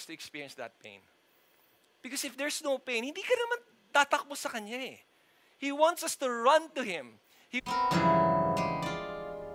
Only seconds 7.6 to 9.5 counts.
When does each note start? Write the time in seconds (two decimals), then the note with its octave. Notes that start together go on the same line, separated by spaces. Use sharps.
7.66 B3 C4 A#4
7.91 E2 G2 C#3 F3 F#3 E4
8.57 G#3 G4
8.82 F4 D5